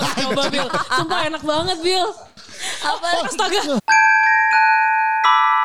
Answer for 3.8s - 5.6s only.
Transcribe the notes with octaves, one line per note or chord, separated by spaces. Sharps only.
A5 G6 G#6 D7
G#6 A#6
A5 F#6 D#7
B5 D6 E6 B6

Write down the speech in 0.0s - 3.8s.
Coba Bill. Sumpah enak banget Bill. Apa? Astaga,